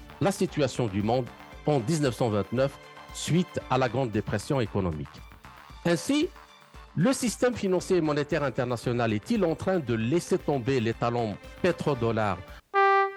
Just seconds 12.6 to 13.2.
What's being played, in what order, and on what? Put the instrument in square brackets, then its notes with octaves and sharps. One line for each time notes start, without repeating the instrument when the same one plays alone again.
[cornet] G4